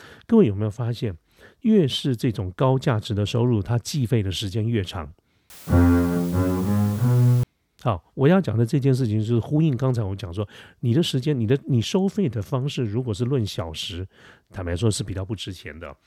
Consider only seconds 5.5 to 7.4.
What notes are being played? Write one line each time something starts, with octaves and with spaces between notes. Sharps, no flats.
F2
F#2
G#2
B2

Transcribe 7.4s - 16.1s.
好，我要讲的这件事情是呼应刚才我讲说，你的时间，你的你收费的方式，如果是论小时，坦白说是比较不值钱的。